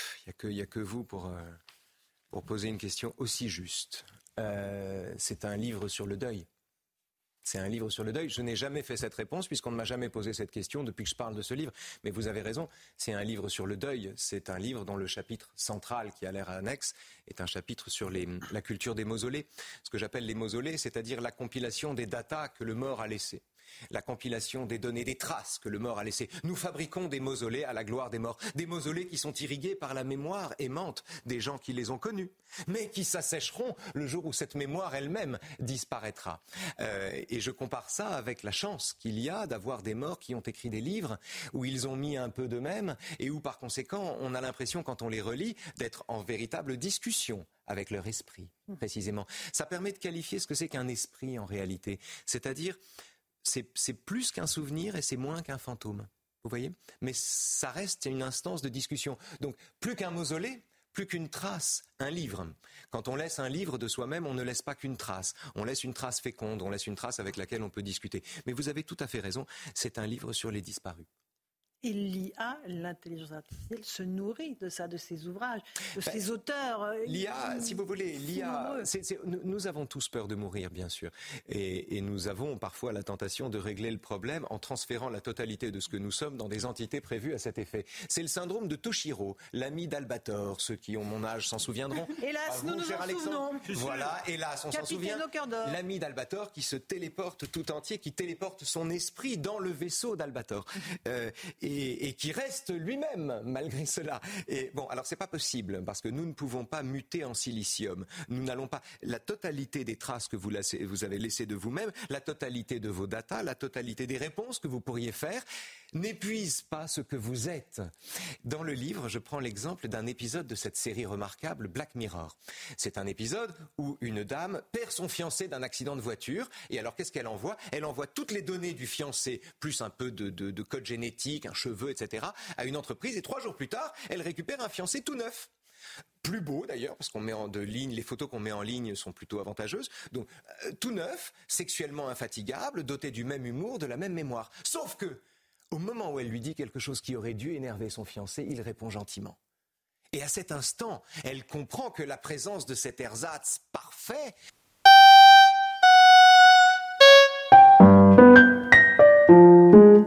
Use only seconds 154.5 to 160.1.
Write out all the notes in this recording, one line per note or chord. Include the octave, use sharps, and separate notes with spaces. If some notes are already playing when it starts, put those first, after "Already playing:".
G5
F#5
C#5
G5
G2
B3
G6
A#6
D5
F3
G#3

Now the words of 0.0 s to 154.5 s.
Il n'y a, que vous pour, euh, pour poser une question aussi juste. Euh, c'est un livre sur le deuil. C'est un livre sur le deuil. Je n'ai jamais fait cette réponse puisqu'on ne m'a jamais posé cette question depuis que je parle de ce livre. Mais vous avez raison, c'est un livre sur le deuil. C'est un livre dont le chapitre central, qui a l'air annexe, est un chapitre sur la culture des mausolées. Ce que j'appelle les mausolées, c'est-à-dire la compilation des datas que le mort a laissées la compilation des données, des traces que le mort a laissées. Nous fabriquons des mausolées à la gloire des morts, des mausolées qui sont irrigués par la mémoire aimante des gens qui les ont connus, mais qui s'assécheront le jour où cette mémoire elle-même disparaîtra. Euh, et je compare ça avec la chance qu'il y a d'avoir des morts qui ont écrit des livres où ils ont mis un peu d'eux-mêmes et où par conséquent on a l'impression quand on les relit d'être en véritable discussion avec leur esprit, précisément. Ça permet de qualifier ce que c'est qu'un esprit en réalité, c'est-à-dire c'est plus qu'un souvenir et c'est moins qu'un fantôme. Vous voyez? Mais ça reste une instance de discussion. Donc, plus qu'un mausolée, plus qu'une trace, un livre. Quand on laisse un livre de soi-même, on ne laisse pas qu'une trace. On laisse une trace féconde, on laisse une trace avec laquelle on peut discuter. Mais vous avez tout à fait raison, c'est un livre sur les disparus. Et l'IA, l'intelligence artificielle, se nourrit de ça, de ces ouvrages, de ben, ces auteurs. Euh, L'IA, si vous voulez, l'IA, nous, avons tous peur de mourir, bien sûr. Et, nous avons parfois la tentation de régler le problème en transférant la totalité de ce que nous sommes dans des entités prévues à cet effet. C'est le syndrome de Toshiro, l'ami d'Albator. Ceux qui ont mon âge s'en souviendront. Hélas, nous nous en souvenons. Voilà, hélas, on s'en souvient. L'ami d'Albator qui se téléporte tout entier, qui téléporte son esprit dans le vaisseau d'Albator. Euh, et, qui reste lui-même malgré cela. Et bon, alors c'est pas possible parce que nous ne pouvons pas muter en silicium. Nous n'allons pas la totalité des traces que vous, avez laissées de vous-même, la totalité de vos datas, la totalité des réponses que vous pourriez faire n'épuise pas ce que vous êtes. Dans le livre, je prends l'exemple d'un épisode de cette série remarquable Black Mirror. C'est un épisode où une dame perd son fiancé d'un accident de voiture. Et alors, qu'est-ce qu'elle envoie? Elle envoie toutes les données du fiancé, plus un peu de, de code génétique, un cheveu, etc., à une entreprise. Et trois jours plus tard, elle récupère un fiancé tout neuf plus beau d'ailleurs, parce qu'on met en les photos qu'on met en ligne sont plutôt avantageuses. Donc, euh, tout neuf, sexuellement infatigable, doté du même humour, de la même mémoire. Sauf que, au moment où elle lui dit quelque chose qui aurait dû énerver son fiancé, il répond gentiment. Et à cet instant, elle comprend que la présence de cet ersatz parfait